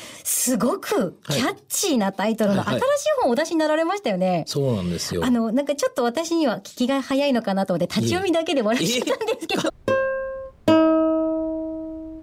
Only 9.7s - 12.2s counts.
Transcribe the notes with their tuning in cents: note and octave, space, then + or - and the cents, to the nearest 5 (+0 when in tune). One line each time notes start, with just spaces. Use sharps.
C5 +30
D#4 +45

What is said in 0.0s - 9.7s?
すごくキャッチーなタイトルの新しい本をお出しになられましたよね。そうなんですよ。あの、なんかちょっと私には聞きが早いのかなと思って立ち読みだけで笑っちゃったんですけど。